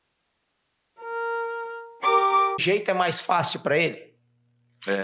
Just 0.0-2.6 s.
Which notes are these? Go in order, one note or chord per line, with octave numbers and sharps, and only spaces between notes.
A#4
G4 A#4 D6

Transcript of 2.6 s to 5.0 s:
jeito é mais fácil para ele. É.